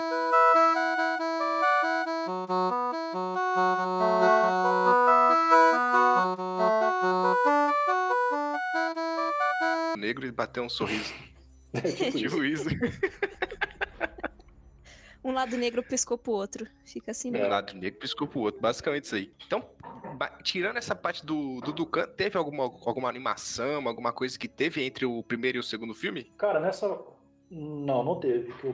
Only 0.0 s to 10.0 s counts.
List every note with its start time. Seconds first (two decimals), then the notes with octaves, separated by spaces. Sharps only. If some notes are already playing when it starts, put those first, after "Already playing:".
Already playing: E4
0.11 B4
0.32 E5
0.55 E4
0.76 F#5
0.98 E4
1.19 E4
1.40 D5
1.62 F#5
1.83 E4
2.06 E4
2.27 F#3
2.48 F#3
2.70 B3
2.92 E4
3.13 F#3
3.35 F#4
3.56 F#3
3.78 F#3
4.00 A3
4.21 F#4
4.42 F#3
4.64 B4
4.86 B3
5.07 E5
5.29 E4
5.51 B4
5.72 B3
5.93 F#4
6.16 F#3
6.38 F#3
6.59 A3
6.81 F#4
7.02 F#3
7.23 B4
7.45 D4
7.67 D5
7.88 F#4
8.10 B4
8.31 D4
8.54 F#5
8.74 E4
8.96 E4
9.17 D5
9.40 F#5
9.61 E4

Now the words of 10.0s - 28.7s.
negro e bateu um sorriso. É tipo isso. tipo isso. Um lado negro piscou pro outro. Fica assim Um mesmo. lado negro piscou pro outro, basicamente isso aí. Então, tirando essa parte do, do Dukan, teve alguma, alguma animação, alguma coisa que teve entre o primeiro e o segundo filme? Cara, nessa. Não, não teve, que eu